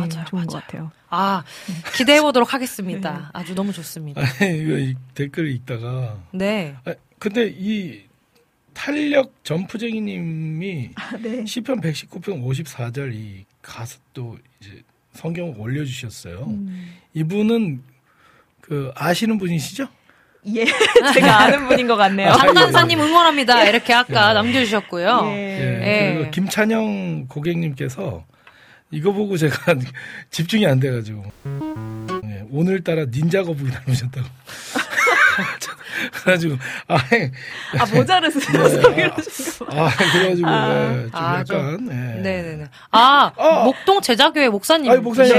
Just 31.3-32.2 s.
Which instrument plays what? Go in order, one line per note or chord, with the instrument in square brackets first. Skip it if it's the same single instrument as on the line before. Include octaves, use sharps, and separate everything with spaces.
[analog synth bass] C#3
D#4
A2
[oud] F#3 F#4